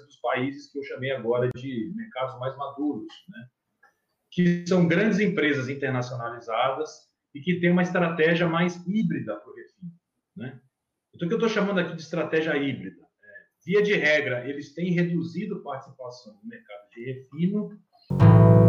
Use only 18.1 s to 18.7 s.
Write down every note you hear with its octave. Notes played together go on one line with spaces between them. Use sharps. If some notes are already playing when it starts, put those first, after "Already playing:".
Already playing: F#1
B1 A2 E3